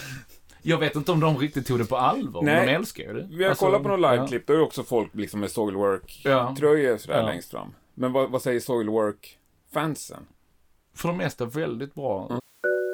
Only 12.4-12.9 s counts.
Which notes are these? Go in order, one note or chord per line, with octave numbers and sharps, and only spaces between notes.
F#4 B4 D5 F#6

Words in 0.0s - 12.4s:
Jag vet inte om de riktigt tog det på allvar, men Nej. de älskar ju det. Vi har Alltså, kollat på några liveklipp, då är det också folk liksom med Ja. Soilwork-tröjor sådär Ja. längst fram. Men vad, vad säger Soilwork-fansen? För det mesta väldigt bra Mm.